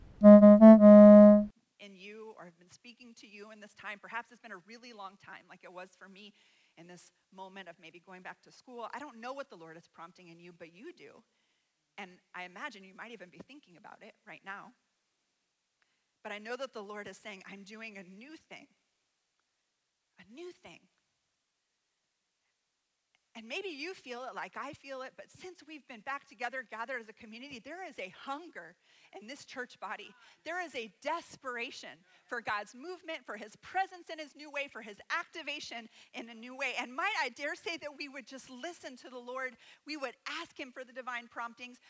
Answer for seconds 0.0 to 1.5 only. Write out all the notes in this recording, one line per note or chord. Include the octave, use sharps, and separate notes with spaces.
G#3
G#3
A3
G#3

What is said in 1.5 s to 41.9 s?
in you or have been speaking to you in this time. Perhaps it's been a really long time, like it was for me in this moment of maybe going back to school. I don't know what the Lord is prompting in you, but you do. And I imagine you might even be thinking about it right now. But I know that the Lord is saying, I'm doing a new thing. A new thing. And maybe you feel it like I feel it, but since we've been back together, gathered as a community, there is a hunger in this church body. There is a desperation for God's movement, for His presence in His new way, for His activation in a new way. And might I dare say that we would just listen to the Lord. We would ask Him for the divine promptings.